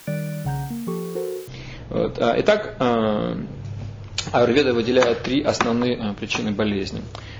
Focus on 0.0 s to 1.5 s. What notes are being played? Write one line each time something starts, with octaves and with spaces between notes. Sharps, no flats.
D#3 G3 D5 F#6 A6 D7
A#1 C#3 F#5 A#5 G6
A#3
F3 G4 A4 C#6
F#4 A4 A#4 C5